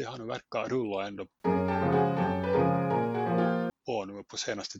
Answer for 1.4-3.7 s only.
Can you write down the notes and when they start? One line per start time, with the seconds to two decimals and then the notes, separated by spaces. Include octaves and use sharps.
1.44 F#2 G#4 A#4
1.68 G4 A4
1.81 C#3 F3 G#3
1.92 F#4 G#4
2.17 F#2 G4 A4
2.44 B4
2.53 C#3 F3 G#3 G#4 A#4
2.90 A#2 G#4 A#4
3.14 F#4 G#4
3.26 F3 A#3
3.38 F4 G4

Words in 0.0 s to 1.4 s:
har nu verkat rulla ändå